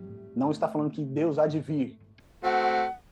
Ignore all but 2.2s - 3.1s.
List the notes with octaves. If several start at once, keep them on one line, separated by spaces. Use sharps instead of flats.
A3 C4 F#4 F#5